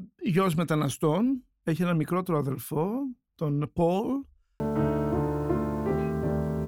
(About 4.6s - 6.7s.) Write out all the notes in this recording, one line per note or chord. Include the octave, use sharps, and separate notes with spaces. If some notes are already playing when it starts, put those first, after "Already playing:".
Already playing: D2 D3 A3 D4
D2 D3 A3 D#4
D2 D3 A3 F4
D2 D3 A3 F4
D#2 D#3 A3 C4 G4
D#2 D#3 A3 C4 D5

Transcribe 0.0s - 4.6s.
γιος μεταναστών, έχει ένα μικρότερο αδελφό, τον Πολ,